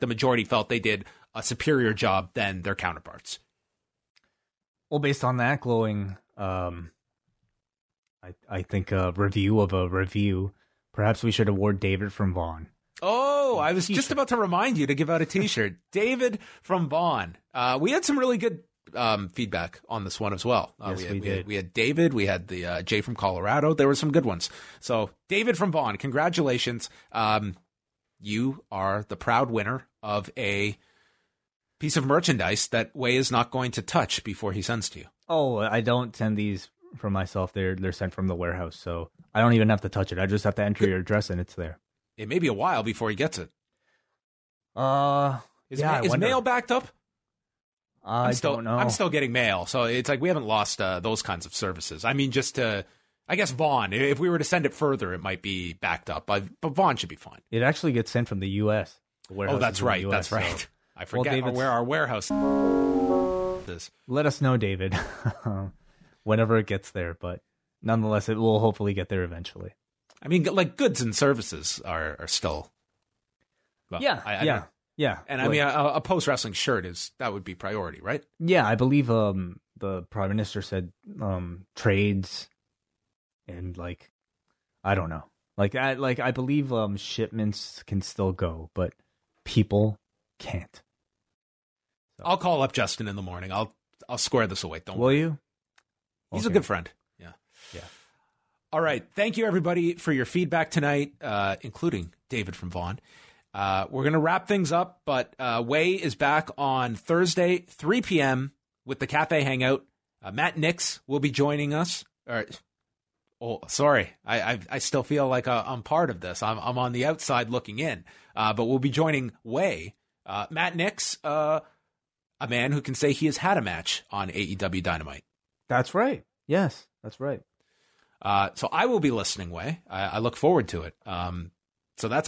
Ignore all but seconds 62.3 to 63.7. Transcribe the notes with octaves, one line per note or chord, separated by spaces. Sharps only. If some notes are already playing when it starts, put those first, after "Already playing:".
Already playing: G#3 C#4
C#3
F#2
C4
F#3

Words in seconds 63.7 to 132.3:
is. Let us know, David, whenever it gets there. But nonetheless, it will hopefully get there eventually. I mean, like goods and services are, are still well, yeah, I, I yeah, yeah. And I mean, a, a post wrestling shirt is that would be priority, right? Yeah, I believe um, the prime minister said um, trades and like I don't know, like I like I believe um, shipments can still go, but people can't. So. I'll call up Justin in the morning. I'll I'll square this away. Don't will worry. you? He's okay. a good friend. Yeah, yeah. All right. Thank you everybody for your feedback tonight, uh, including David from Vaughn. Uh, we're going to wrap things up, but uh, Wai is back on Thursday, 3 p.m. with the Cafe Hangout. Uh, Matt Knicks will be joining us. Or, oh, sorry. I, I, I still feel like uh, I'm part of this. I'm, I'm on the outside looking in. Uh, but we'll be joining Wai. Uh, Matt Knicks, a man who can say he has had a match on AEW Dynamite. That's right. Yes, that's right. so I will be listening, Wai. I, I look forward to it. Um, so that's